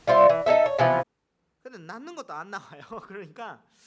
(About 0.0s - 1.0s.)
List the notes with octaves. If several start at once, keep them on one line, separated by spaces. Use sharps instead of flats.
G3 F4 C5 E5
E3
D#4 G#4 A4 E5
C#5
C3 E3 F3 B3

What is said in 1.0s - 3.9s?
근데 낳는 것도 안 나와요. 그러니까